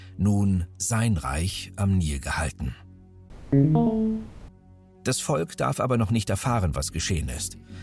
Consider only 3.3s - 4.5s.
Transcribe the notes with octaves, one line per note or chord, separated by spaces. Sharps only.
C#3
D#3
A#3
A3